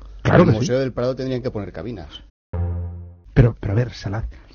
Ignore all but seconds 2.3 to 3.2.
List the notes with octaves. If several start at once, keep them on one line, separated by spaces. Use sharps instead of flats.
F2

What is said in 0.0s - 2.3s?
claro en el Museo del Prado tendrían que poner cabinas.